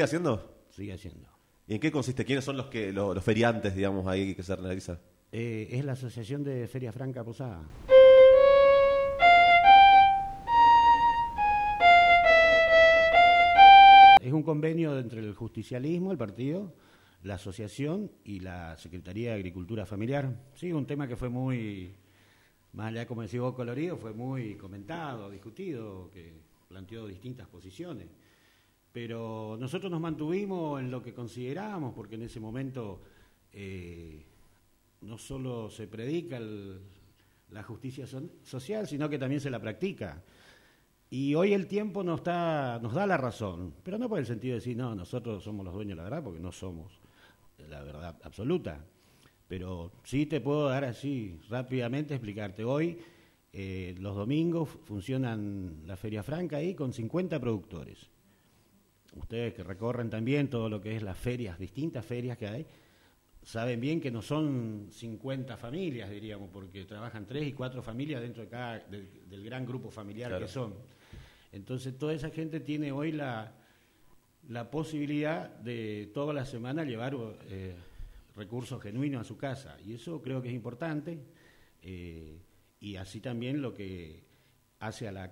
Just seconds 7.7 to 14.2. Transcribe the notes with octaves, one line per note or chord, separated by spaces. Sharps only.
C5
C#5
F5
G5
A#5
G#5
F5
E5
E5
F5
G5